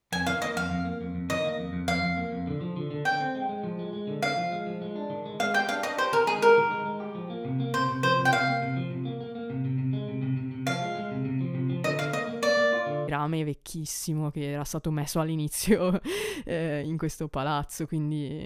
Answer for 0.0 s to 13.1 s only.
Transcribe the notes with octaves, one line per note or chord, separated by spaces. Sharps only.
F2 G#5
D#3 F5
A#3 D#5
F2 F5
F2
A#3
F2
F2
D#3 D#5
A#3
F2
F2
F2 F5
F2
A#3
F2
D3
F3
D3
D3
D3 G5
C4
G#3
G#3
F3
G#3
G#3
D3
D3 F5
F3
G#3
F3
G#3
D4
D#3
G#3
G#3 F5
G4 G5
D4 F5
D4 D#5
G4 C5
D#3 A#4
G#3 G#4
G4 A#4
D#3
G#3
G#3
G4
F3
A#3
C3
A#3
C3 C5
C3
F3 C5
C3
G5
C3 F5
A#3
C3
F3
C3
A#3
A#3
A#3
C3
C3
C3
G#3
C3
C3
C3
C3
F3 F5
G#3
G#3
C3
C3
F3
C3
F3
D3 D#5
D3 F5
A#3 D#5
A#3
A#3 D5
A#3
F4
D3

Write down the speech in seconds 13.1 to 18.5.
rame vecchissimo che era stato messo all'inizio eh, in questo palazzo, quindi